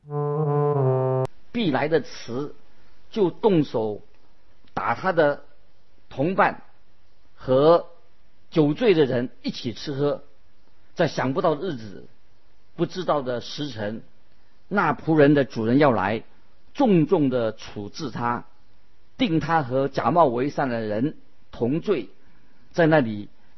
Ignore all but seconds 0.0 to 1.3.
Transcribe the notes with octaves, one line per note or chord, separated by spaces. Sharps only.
D3
D#3
D3
C#3
C3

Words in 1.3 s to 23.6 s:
必来的迟”，就动手打他的同伴和酒醉的人一起吃喝，在想不到的日子、不知道的时辰，那仆人的主人要来，重重的处置他，定他和假冒为善的人同罪，在那里